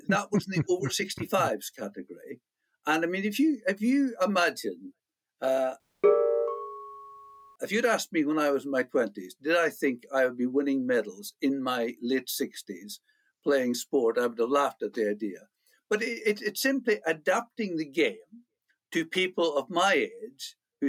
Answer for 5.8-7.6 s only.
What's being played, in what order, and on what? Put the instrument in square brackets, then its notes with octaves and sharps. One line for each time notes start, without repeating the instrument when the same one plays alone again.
[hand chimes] G4 A#4 D5 [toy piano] G#4
[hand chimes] C#6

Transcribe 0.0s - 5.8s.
that was in the over 65s category. And I mean, if you if you imagine uh,